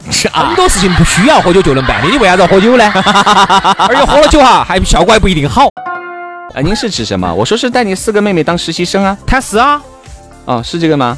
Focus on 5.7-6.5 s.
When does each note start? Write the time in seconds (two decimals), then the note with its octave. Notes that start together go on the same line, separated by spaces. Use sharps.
5.77 F#5
5.86 F4
5.95 F5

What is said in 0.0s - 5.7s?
很多事情不需要喝酒就能办的，你为啥子要喝酒呢？而且喝了酒哈，还效果还不一定好。